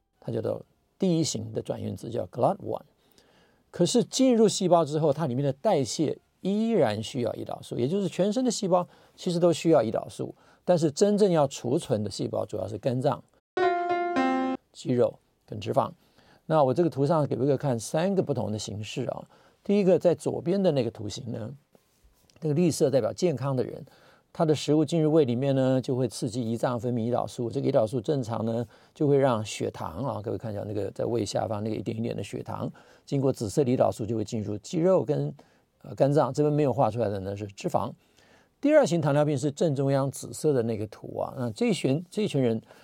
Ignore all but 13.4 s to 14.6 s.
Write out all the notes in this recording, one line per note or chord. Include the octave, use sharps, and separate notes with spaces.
F#4
F4
F4
C4